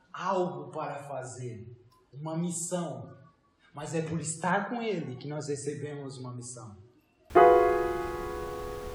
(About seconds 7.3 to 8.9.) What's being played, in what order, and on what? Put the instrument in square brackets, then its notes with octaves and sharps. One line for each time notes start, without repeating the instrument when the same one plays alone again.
[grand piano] F4 F#4 G#4 B4